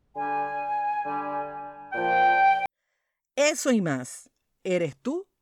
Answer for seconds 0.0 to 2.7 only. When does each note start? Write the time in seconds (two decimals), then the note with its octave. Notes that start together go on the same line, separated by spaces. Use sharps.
0.15 D3 G3 G#5
1.04 D3 G3
1.93 A#2 F3 G5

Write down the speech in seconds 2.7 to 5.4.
Eso y más eres tú,